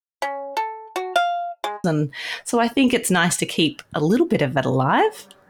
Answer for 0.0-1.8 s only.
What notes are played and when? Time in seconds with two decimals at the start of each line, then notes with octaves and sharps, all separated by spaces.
0.22 C#4
0.57 A4
0.96 F#4
1.16 F5
1.64 G#3